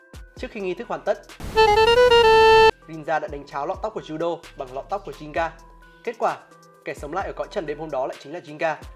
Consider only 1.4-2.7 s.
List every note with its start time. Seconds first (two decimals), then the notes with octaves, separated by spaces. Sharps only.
1.57 A4
1.67 G#4
1.76 A4
1.87 A#4
1.96 B4
2.10 A#4
2.23 A4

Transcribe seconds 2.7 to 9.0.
Rinja đã đánh cháo lọn tóc của Judo bằng lọn tóc của Jinga. Kết quả, kẻ sống lại ở cõi trần đêm hôm đó lại chính là Jinga,